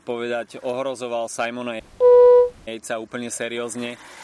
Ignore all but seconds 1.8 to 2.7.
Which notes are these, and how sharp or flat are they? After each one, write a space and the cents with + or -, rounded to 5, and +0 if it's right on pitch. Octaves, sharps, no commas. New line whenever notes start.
B4 -10